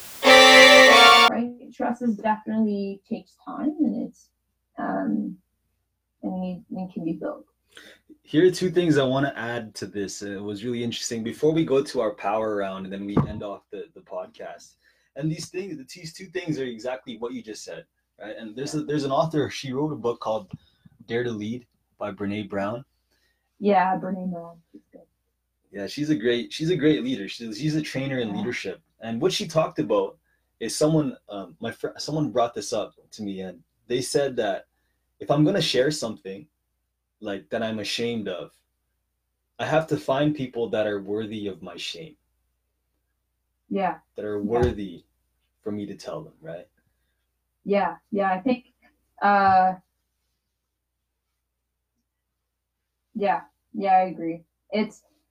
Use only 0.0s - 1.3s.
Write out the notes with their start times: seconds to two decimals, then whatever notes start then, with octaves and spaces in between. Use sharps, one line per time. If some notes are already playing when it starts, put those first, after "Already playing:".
0.24 C4 A4 C#5 D5 A#6 B6
0.91 A#3 F#5 C#6 D6 F6 A6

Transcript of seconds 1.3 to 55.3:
right? Trust is definitely takes time, and it's um, and it, it can be built. Here are two things I want to add to this. It was really interesting. Before we go to our power round and then we end off the, the podcast. And these things, these two things are exactly what you just said, right? And there's a, there's an author. She wrote a book called Dare to Lead by Brene Brown. Yeah, Brene Brown. good. Yeah, she's a great she's a great leader. She's she's a trainer in Yeah. leadership. And what she talked about is someone um, my friend someone brought this up to me and they said that if I'm gonna share something like that I'm ashamed of, I have to find people that are worthy of my shame, Yeah. that are Yeah. worthy for me to tell them, right? yeah yeah i think uh yeah yeah i agree it's